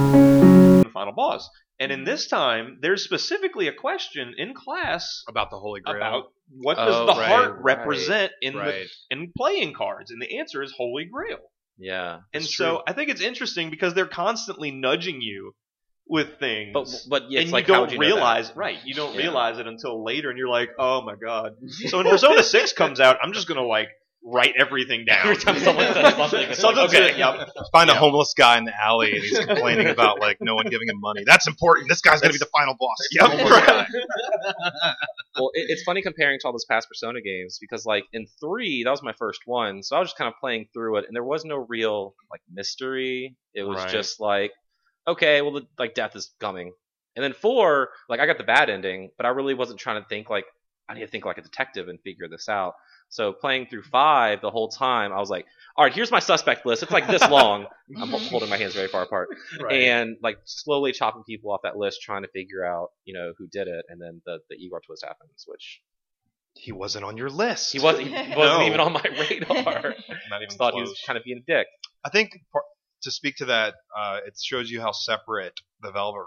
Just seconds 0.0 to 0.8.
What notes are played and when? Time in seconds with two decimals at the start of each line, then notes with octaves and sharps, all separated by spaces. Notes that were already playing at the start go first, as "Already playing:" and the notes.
Already playing: C#3
0.13 C#4
0.42 F#3